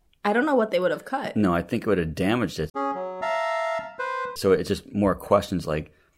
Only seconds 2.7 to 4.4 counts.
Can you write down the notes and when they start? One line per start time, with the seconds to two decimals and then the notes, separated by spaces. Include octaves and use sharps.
2.75 C#4 G#4
2.95 F#3
3.22 E5 F5 A5 A#5
3.99 B4 C5